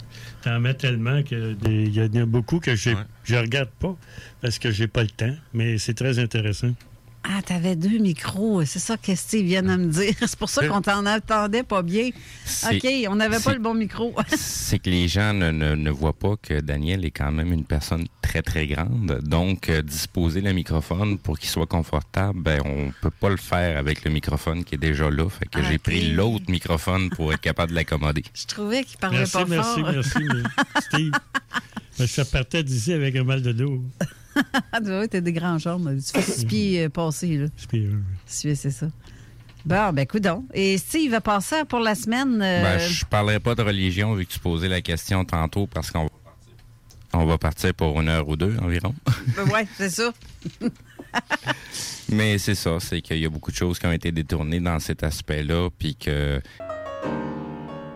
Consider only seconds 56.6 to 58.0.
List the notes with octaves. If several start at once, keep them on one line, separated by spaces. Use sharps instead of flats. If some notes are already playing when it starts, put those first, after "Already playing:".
Already playing: F#2 E5
D#5
C#5
D#2 D3 G3 A#3 D#4 C5
C#5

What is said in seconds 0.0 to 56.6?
Je- je- T'en mets tellement que il y en a beaucoup que j'ai- je regarde pas parce que j'ai pas le temps, mais c'est très intéressant. Ah, t'avais deux micros. C'est ça que Steve vient de me dire. C'est pour ça qu'on t'en attendait pas bien. OK, on n'avait pas le bon micro. C'est que les gens ne, ne, ne voient pas que Daniel est quand même une personne très, très grande. Donc, euh, disposer le microphone pour qu'il soit confortable, ben, on peut pas le faire avec le microphone qui est déjà là. Fait que j'ai pris l'autre microphone pour être capable de l'accommoder. Je trouvais qu'il parlait Merci, pas merci, fort. merci, mais Steve. Que je partais d'ici avec un mal de dos. Ah, tu vois, t'as des grands jambes. Tu fais six pieds euh, passés, là. Six pieds, oui. C'est ça. Bon, ben, coudon. Et Steve va passer pour la semaine. euh, Ben, je parlerai pas de religion vu que tu posais la question tantôt parce qu'on va partir. On va partir pour une heure ou deux environ. ben, ouais, c'est ça. Mais c'est ça, c'est qu'il y a beaucoup de choses qui ont été détournées dans cet aspect-là, puis que